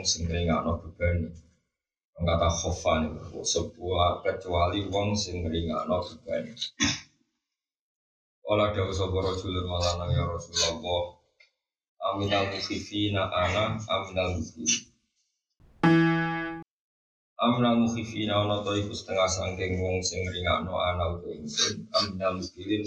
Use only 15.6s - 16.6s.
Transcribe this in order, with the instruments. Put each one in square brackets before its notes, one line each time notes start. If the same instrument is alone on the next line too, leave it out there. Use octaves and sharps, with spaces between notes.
[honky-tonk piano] E3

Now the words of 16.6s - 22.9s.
Aminal mukhifina ana ta iku setengah sangking wong sing ngringakno ana utawa ingsun. Aminal mukhifin